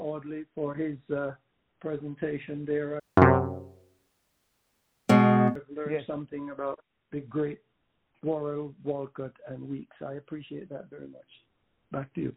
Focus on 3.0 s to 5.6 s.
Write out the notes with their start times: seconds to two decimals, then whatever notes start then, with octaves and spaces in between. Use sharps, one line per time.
3.17 F#2 C3
5.09 B2 G#3